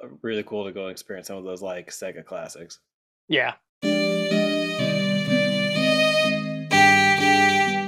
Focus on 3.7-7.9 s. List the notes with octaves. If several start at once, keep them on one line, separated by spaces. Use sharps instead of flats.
F3 G#3 D4 G4 D5
F3 G#3 D4 G4 D#5
C3 D#3 G3 B3 D5
C3 D#3 G3 B3 D5
D#3 G#3 C4 D#5
D#3 G#3 C4
G2 D#3 G3 D4 G4 G#4
G2 D#3 G3 D4 G4 G#4
G3 B3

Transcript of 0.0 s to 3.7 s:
really cool to go and experience some of those like Sega classics. Yeah,